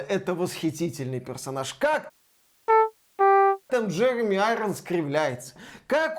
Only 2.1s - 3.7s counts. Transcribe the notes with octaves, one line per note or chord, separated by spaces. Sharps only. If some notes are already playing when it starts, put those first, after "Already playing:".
A4
G4